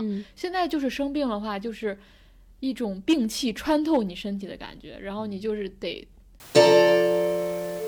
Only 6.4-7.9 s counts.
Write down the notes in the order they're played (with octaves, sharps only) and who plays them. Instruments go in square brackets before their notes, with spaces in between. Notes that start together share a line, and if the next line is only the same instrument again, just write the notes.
[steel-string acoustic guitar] F3 A4 D5 A#5